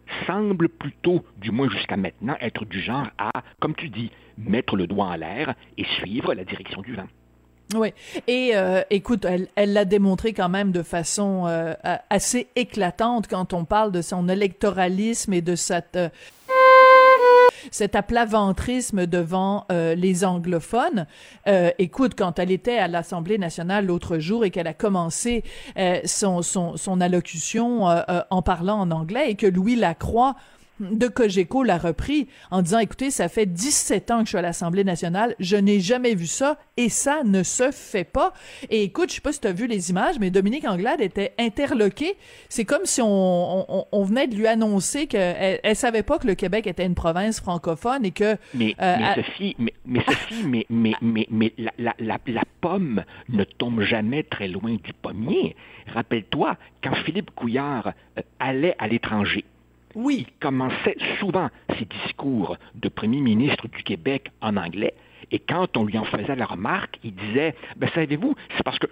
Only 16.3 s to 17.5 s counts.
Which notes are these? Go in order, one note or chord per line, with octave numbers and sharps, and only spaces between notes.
C5
B4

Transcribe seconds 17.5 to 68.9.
cet aplaventrisme devant les anglophones. écoute, quand elle était à l'Assemblée nationale l'autre jour et qu'elle a commencé son, son, son allocution en parlant en anglais et que Louis Lacroix de Cogeco l'a repris en disant, écoutez, ça fait 17 ans que je suis à l'Assemblée nationale, je n'ai jamais vu ça et ça ne se fait pas. Et écoute, je sais pas si tu as vu les images, mais Dominique Anglade était interloquée. C'est comme si on, on, venait de lui annoncer qu'elle elle savait pas que le Québec était une province francophone et que... Mais, euh, mais Sophie, mais, mais, Sophie, mais, mais, mais, mais la, la, la, la pomme ne tombe jamais très loin du pommier. Rappelle-toi, quand Philippe Couillard euh, allait à l'étranger, oui. Il commençait souvent ses discours de premier ministre du Québec en anglais. Et quand on lui en faisait la remarque, il disait ben, Savez-vous, c'est parce que